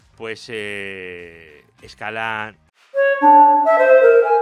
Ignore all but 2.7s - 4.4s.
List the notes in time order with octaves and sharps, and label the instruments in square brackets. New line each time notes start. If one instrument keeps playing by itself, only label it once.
[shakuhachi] C#5
D4
E5
C5
A#4
G#5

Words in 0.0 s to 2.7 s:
Pues eh, escala,